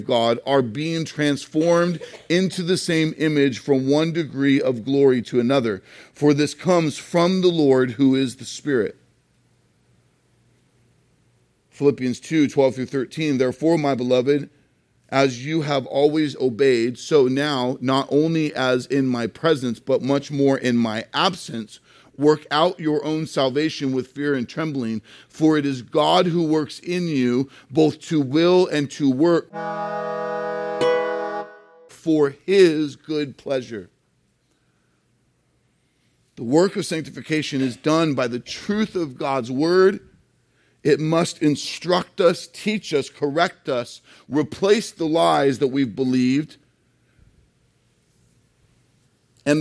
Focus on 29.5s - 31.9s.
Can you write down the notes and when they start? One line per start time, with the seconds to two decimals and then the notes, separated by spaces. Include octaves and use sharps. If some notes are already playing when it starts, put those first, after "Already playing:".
29.51 E3 G#3
30.81 B4 C#6